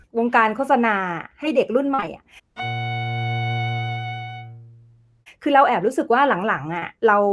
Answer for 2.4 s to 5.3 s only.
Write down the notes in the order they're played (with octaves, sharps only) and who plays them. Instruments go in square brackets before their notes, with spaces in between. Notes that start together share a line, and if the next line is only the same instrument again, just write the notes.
[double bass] A#2 [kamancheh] F#5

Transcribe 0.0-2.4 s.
วงการโฆษณาให้เด็กรุ่นใหม่อะ